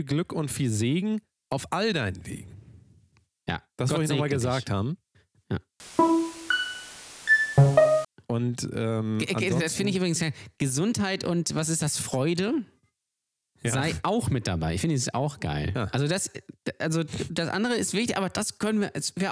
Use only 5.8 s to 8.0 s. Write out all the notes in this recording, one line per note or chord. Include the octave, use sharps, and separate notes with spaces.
E4
F#6
A6
C#3
D#5